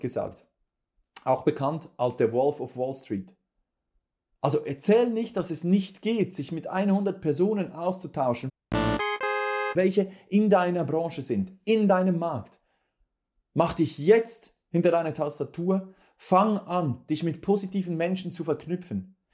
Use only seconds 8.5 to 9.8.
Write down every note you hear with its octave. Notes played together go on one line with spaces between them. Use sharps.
A#1 A2 D4
G#4 C6 C#7
G#4 C5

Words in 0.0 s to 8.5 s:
gesagt, auch bekannt als der Wolf of Wall Street. Also erzähl nicht, dass es nicht geht, sich mit 100 Personen auszutauschen,